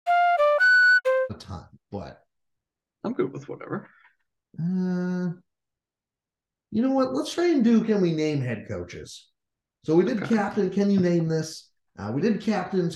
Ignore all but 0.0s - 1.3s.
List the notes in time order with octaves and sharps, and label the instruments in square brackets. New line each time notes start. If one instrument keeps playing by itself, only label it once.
[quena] F5
D5
F#6
C5